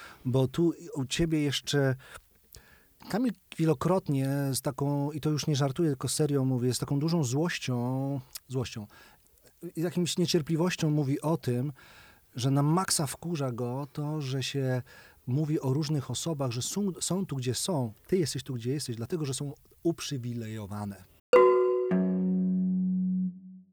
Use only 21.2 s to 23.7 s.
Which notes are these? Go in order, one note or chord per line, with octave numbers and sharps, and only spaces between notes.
F#4 B4
F#2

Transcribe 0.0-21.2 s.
Bo tu u ciebie jeszcze Kamil wielokrotnie z taką, i to już nie żartuję, tylko serio mówię, z taką dużą złością, złością, i jakimś niecierpliwością mówi o tym, że na maksa wkurza go to, że się mówi o różnych osobach, że są, są tu, gdzie są, ty jesteś tu, gdzie jesteś, dlatego, że są uprzywilejowane